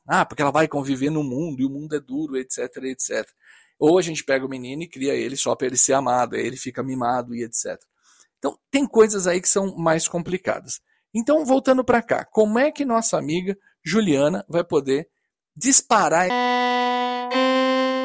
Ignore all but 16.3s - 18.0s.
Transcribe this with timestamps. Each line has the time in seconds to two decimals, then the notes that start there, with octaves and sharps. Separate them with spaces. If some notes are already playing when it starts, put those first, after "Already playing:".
Already playing: B3
17.31 C4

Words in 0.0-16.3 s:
Ah, porque ela vai conviver no mundo e o mundo é duro, etc, etc. Ou a gente pega o menino e cria ele só para ele ser amado, aí ele fica mimado e etc. Então, tem coisas aí que são mais complicadas. Então, voltando para cá, como é que nossa amiga Juliana vai poder disparar